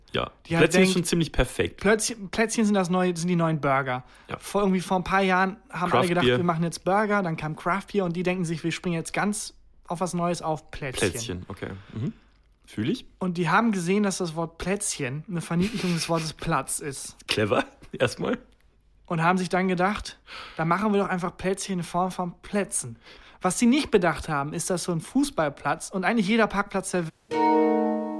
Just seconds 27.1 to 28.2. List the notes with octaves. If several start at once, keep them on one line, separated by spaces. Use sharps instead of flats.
A3 D#4 F#4 A#4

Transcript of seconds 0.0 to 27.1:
Ja, Die halt Plätzchen ist denkt- schon ziemlich perfekt. Plätzchen, Plätzchen sind das neue, sind die neuen Burger. Ja. Vor irgendwie vor ein paar Jahren haben alle Craft gedacht, Beer. wir machen jetzt Burger, dann kam Craft Beer und die denken sich, wir springen jetzt ganz auf was Neues auf Plätzchen. Plätzchen, okay. Mhm. Fühle ich. Und die haben gesehen, dass das Wort Plätzchen eine Verniedlichung des Wortes Platz ist. Clever, erstmal. Und haben sich dann gedacht, da machen wir doch einfach Plätzchen in Form von Plätzen. Was sie nicht bedacht haben, ist, dass so ein Fußballplatz und eigentlich jeder Parkplatz der